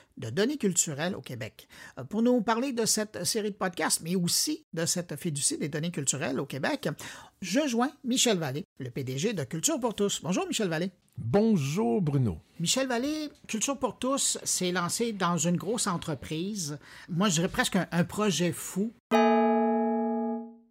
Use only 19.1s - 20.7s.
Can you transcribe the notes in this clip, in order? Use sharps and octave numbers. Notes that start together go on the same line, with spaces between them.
A#3 A4 E5 G#5